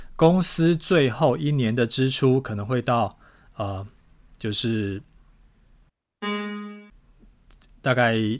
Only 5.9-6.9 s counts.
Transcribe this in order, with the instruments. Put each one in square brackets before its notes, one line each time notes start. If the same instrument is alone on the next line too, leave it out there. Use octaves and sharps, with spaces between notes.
[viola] G#3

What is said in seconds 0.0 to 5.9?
公司最后一年的支出可能会到呃，就是